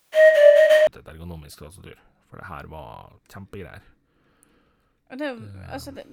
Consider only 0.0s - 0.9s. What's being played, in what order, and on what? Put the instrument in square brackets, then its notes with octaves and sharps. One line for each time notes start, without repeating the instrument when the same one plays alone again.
[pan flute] D#5
D5
D#5
D#5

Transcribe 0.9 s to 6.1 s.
ut et ergonomisk tastatur. For det her var kjempegreier. Og det er altså det,